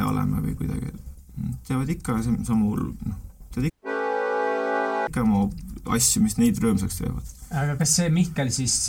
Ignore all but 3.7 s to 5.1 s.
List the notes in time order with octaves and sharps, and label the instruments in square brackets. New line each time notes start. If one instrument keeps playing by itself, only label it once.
[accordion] A3 C#4 G4 B4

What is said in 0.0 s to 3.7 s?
oleme või kuidagi, teevad ikka samu, noh, teevad